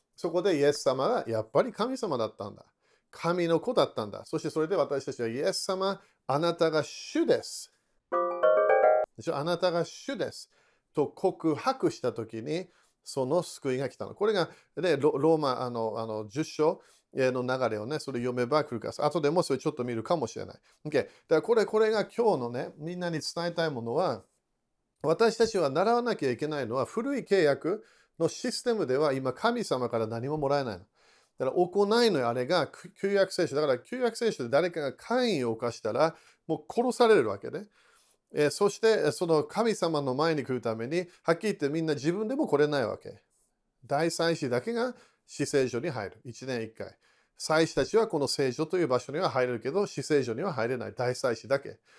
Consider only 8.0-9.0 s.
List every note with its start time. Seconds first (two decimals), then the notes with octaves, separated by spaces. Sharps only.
8.12 F4 G4 C5 F5 D6 D#6
8.31 G#5
8.43 B4 C5 D#5 C#6
8.56 G#4 C#5 D#5
8.69 A4 C5 D5 G5 G#5
8.83 B4 D5 D#5 F5 F#5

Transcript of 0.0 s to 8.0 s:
そこでイエス様がやっぱり神様だったんだ。神の子だったんだ。そしてそれで私たちはイエス様、あなたが主です。